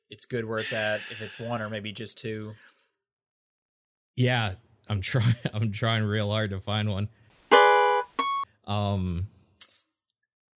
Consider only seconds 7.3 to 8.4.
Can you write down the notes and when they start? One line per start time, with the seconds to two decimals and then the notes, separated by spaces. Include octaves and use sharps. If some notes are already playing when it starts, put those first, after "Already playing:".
7.51 G#4 B4 D5 C6
8.19 C#6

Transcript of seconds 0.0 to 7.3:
It's good where it's at. If it's one or maybe just two. Yeah. I'm trying I'm trying real hard to find one.